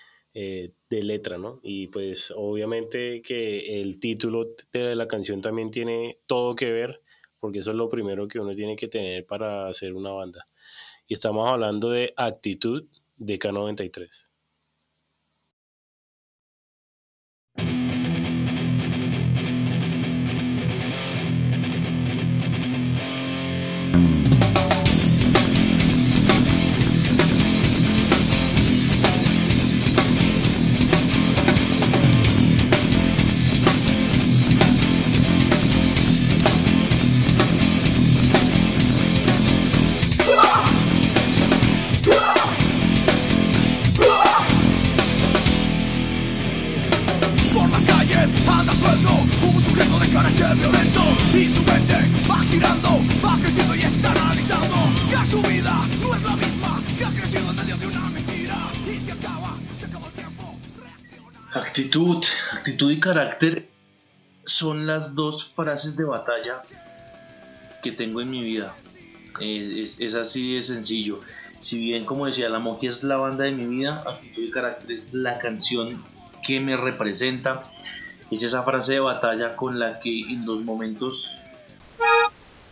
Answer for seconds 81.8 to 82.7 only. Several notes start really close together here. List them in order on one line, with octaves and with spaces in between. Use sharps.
A#4 G#5 D#6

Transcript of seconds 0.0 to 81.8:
eh, de letra, ¿no? Y pues obviamente que el título de la canción también tiene todo que ver, porque eso es lo primero que uno tiene que tener para hacer una banda. Y estamos hablando de actitud de K93. Actitud y carácter son las dos frases de batalla que tengo en mi vida. Es, así de sencillo. Si bien, como decía, la Moji es la banda de mi vida, actitud y carácter es la canción que me representa. Es esa frase de batalla con la que en los momentos